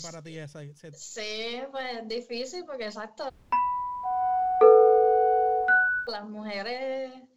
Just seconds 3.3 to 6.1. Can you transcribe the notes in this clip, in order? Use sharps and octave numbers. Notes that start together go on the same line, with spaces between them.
B5
F#5
A4 B4
F#6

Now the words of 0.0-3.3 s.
para ti esa, ese- Sí, pues es difícil porque exacto,